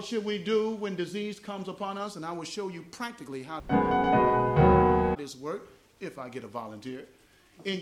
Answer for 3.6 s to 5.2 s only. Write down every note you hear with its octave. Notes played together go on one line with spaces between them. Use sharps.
F#2 D#3 G#3 B3 F#5
F#5
F#5
B2 G#3 B3 D#5
D#2 D#3 F#3 B3 F#5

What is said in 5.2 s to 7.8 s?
this works if I get a volunteer. In